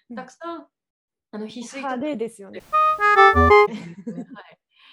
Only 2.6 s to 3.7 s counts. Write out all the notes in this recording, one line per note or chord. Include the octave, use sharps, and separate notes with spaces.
D#5
G#4
G4 A4
E2 D5
G#4 C6